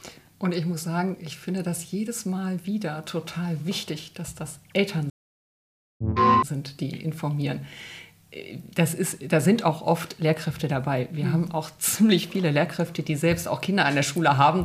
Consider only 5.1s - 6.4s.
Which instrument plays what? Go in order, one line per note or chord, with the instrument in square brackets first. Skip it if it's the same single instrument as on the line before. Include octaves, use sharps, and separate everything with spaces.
[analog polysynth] F2 A2
[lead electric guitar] A2 [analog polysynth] B3 F#4 B5 [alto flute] C6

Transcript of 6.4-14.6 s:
sind, die informieren. Das ist, da sind auch oft Lehrkräfte dabei. Wir mhm. haben auch ziemlich viele Lehrkräfte, die selbst auch Kinder an der Schule haben.